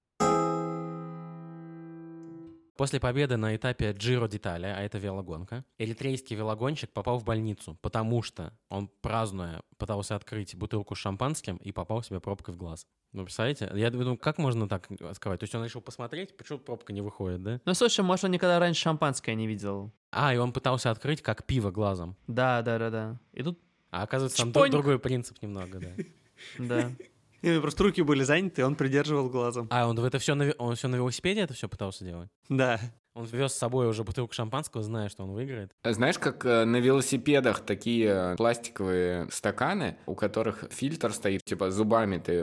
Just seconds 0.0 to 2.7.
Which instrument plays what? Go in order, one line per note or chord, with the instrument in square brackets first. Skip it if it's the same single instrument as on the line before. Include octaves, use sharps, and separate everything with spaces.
[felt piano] E3 C4 [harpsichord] G#4 E5 G5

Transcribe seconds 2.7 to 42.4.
После победы на этапе Giro d'Italia, а это велогонка, эритрейский велогонщик попал в больницу, потому что он, празднуя, пытался открыть бутылку с шампанским и попал себе пробкой в глаз. Ну, представляете? Я думаю, как можно так открывать? То есть он решил посмотреть, почему пробка не выходит, да? Ну слушай, может он никогда раньше шампанское не видел. А, и он пытался открыть как пиво глазом. Да, да, да, да. И тут, А оказывается, там другой принцип немного, да. да. И просто руки были заняты, он придерживал глазом. А, он это все на, он все на велосипеде это все пытался делать? Да. Он вез с собой уже бутылку шампанского, зная, что он выиграет. Знаешь, как э, на велосипедах такие пластиковые стаканы, у которых фильтр стоит, типа зубами ты